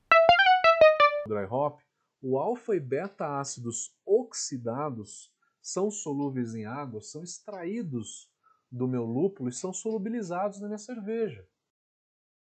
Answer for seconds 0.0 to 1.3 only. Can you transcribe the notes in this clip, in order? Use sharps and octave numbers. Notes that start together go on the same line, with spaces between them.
E5
F5
G5
F#5
E5
D#5
D5